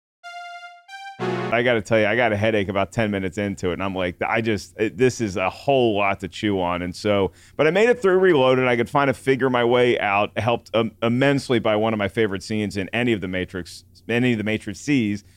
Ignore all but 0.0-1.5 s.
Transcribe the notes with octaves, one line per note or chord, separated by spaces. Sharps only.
F5
G5
B2 F#3 A3 F4 F#4 G#4